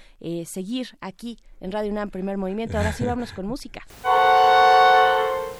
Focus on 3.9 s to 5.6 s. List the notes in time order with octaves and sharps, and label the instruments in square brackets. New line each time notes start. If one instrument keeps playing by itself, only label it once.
[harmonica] A4 A#4 C5 [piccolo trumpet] F#5 [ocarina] C#6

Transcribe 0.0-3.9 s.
eh, seguir aquí en Radio UNAM Primer Movimiento. Ahora sí vamos con música.